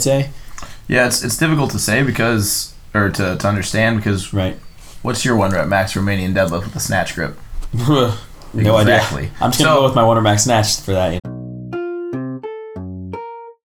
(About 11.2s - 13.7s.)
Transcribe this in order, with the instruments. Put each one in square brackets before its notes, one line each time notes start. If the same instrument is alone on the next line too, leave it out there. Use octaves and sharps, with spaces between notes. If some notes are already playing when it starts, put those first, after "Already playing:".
[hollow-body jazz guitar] B1
F4
C3
A4
F#2
A#4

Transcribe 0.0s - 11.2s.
say. Yeah, it's it's difficult to say because or to, to understand because Right. what's your one rep max Romanian deadlift with a snatch grip? no Exactly. idea. I'm just going to So- go with my one rep max snatch for that, you